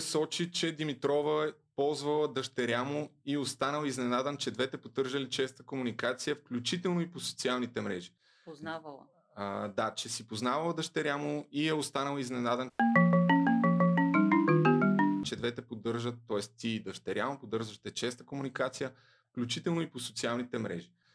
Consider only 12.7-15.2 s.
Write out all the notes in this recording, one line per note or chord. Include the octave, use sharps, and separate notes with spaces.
A#3
F3
F3
C#4
A#3
F3
F3
C#4
G3 D#4
D4 E4
D#3 F4
B3 G4
G3
D4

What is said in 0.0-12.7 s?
сочи, че Димитрова е ползвала дъщеря му и останал изненадан, че двете потържали честа комуникация, включително и по социалните мрежи. Познавала. А, да, че си познавала дъщеря му и е останал изненадан,